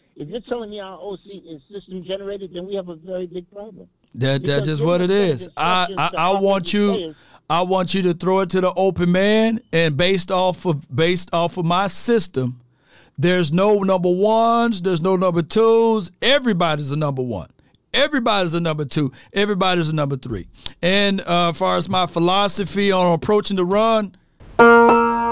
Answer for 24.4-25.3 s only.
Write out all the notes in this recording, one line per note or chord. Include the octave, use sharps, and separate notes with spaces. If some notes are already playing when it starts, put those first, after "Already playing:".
A#3
E6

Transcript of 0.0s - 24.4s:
if you're telling me our OC is system generated, then we have a very big problem. That that's just what it is. I, I, I want you players- I want you to throw it to the open man and based off of based off of my system, there's no number ones, there's no number twos. Everybody's a number one. Everybody's a number two. Everybody's a number three. And uh, as far as my philosophy on approaching the run,